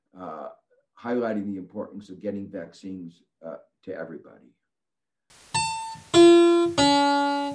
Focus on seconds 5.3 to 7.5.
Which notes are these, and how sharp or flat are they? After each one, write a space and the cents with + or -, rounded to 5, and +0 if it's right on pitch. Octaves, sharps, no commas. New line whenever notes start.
A5 +30
F4 -35
C#4 +40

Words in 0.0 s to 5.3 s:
uh, highlighting the importance of getting vaccines uh, to everybody.